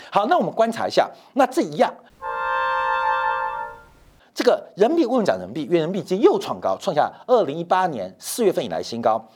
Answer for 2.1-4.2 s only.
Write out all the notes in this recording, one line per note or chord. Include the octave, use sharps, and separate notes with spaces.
A#4 C5 D5 A5